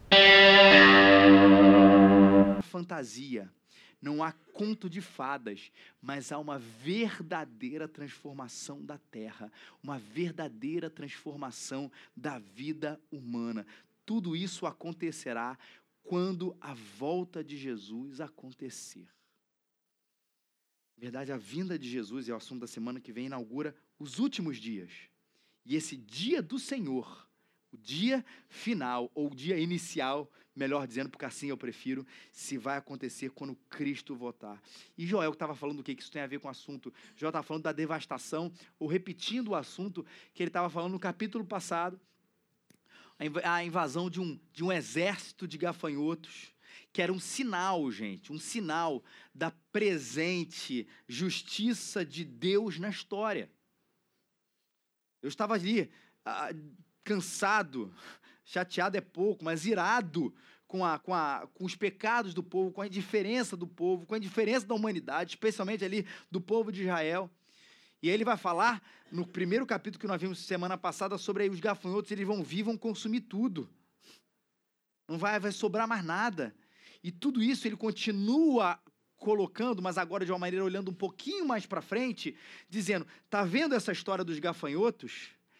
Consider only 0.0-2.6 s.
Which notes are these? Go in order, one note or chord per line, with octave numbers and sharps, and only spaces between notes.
G3
G2